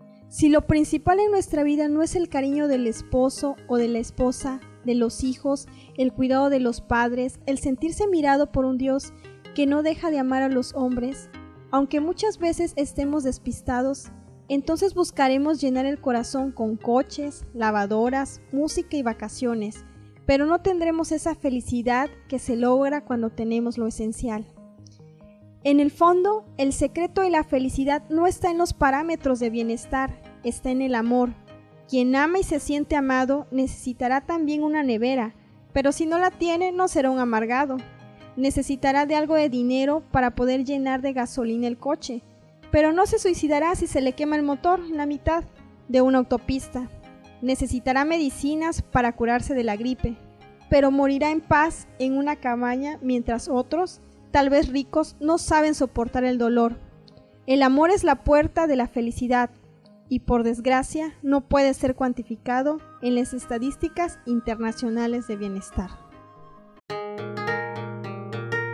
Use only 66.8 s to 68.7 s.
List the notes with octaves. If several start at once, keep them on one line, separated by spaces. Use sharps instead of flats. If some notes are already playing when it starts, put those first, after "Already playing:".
G#3
A#2
G#4
G#3 A#4
A#2
G3
A#2
A#4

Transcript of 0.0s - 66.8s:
Si lo principal en nuestra vida no es el cariño del esposo o de la esposa, de los hijos, el cuidado de los padres, el sentirse mirado por un Dios que no deja de amar a los hombres, aunque muchas veces estemos despistados, entonces buscaremos llenar el corazón con coches, lavadoras, música y vacaciones, pero no tendremos esa felicidad que se logra cuando tenemos lo esencial. En el fondo, el secreto de la felicidad no está en los parámetros de bienestar, está en el amor. Quien ama y se siente amado necesitará también una nevera, pero si no la tiene no será un amargado. Necesitará de algo de dinero para poder llenar de gasolina el coche, pero no se suicidará si se le quema el motor en la mitad de una autopista. Necesitará medicinas para curarse de la gripe, pero morirá en paz en una cabaña mientras otros tal vez ricos, no saben soportar el dolor. El amor es la puerta de la felicidad y por desgracia no puede ser cuantificado en las estadísticas internacionales de bienestar.